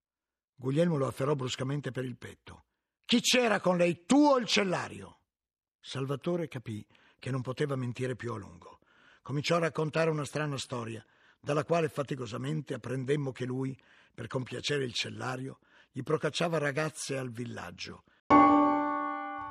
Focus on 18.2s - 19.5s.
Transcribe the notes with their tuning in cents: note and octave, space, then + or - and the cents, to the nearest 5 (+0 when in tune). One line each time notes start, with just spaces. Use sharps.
D4 +0 G5 +25 C#6 +0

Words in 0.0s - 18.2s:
Guglielmo lo afferrò bruscamente per il petto. Chi c'era con lei, tu o il cellario? Salvatore capì che non poteva mentire più a lungo. Cominciò a raccontare una strana storia, dalla quale faticosamente apprendemmo che lui, per compiacere il cellario, gli procacciava ragazze al villaggio,